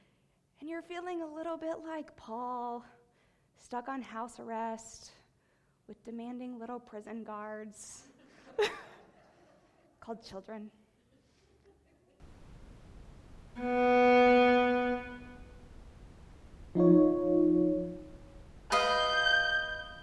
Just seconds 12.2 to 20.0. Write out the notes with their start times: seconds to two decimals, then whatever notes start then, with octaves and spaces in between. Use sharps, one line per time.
13.61 B3
16.75 F3 D#4 F4 C#5
18.72 B4 D#5 F5 G6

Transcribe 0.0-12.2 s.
And you're feeling a little bit like Paul, stuck on house arrest with demanding little prison guards called children